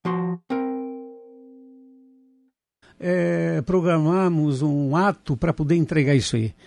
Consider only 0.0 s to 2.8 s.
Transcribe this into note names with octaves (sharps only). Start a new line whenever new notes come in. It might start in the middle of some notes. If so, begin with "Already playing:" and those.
F3 F#4 C6
C4 A#4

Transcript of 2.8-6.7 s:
é, programarmos um ato para poder entregar isso aí?